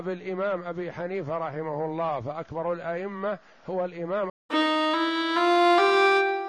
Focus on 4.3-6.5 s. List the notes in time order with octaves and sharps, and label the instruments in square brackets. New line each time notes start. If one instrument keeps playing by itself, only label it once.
[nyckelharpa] D#4
E4
F4
G4